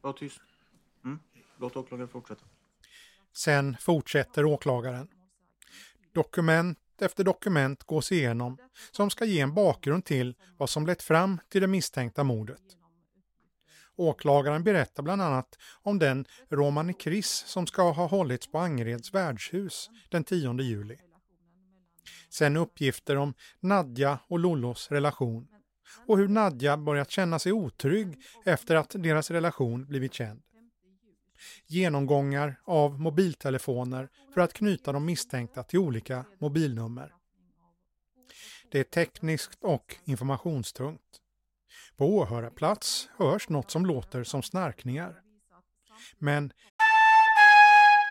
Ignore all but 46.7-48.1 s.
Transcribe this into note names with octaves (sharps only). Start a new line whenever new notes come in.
A5
G#5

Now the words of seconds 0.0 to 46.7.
Var tyst. Låt åklagaren fortsätta. Sen fortsätter åklagaren. Dokument efter dokument gås igenom som ska ge en bakgrund till vad som lett fram till det misstänkta mordet. Åklagaren berättar bland annat om den romanikris som ska ha hållits på Angereds värdshus den 10 juli. Sen uppgifter om Nadja och Lollos relation och hur Nadja börjat känna sig otrygg efter att deras relation blivit känd. Genomgångar av mobiltelefoner för att knyta de misstänkta till olika mobilnummer. Det är tekniskt och informationstungt. På åhörarplats hörs något som låter som snarkningar. Men